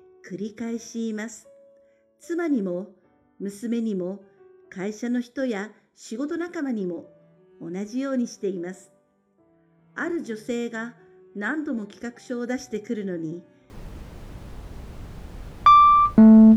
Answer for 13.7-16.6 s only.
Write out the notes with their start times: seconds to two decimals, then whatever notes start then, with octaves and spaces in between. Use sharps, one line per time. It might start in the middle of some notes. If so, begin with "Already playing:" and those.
15.66 D6
16.18 A3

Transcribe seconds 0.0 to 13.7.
繰り返し言います。妻にも娘にも会社の人や仕事仲間にも同じようにしています。ある女性が何度も企画書を出してくるのに